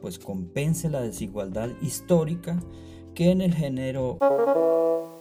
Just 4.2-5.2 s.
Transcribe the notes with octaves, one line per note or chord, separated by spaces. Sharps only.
C#4
C#3
A#3
C#4
E3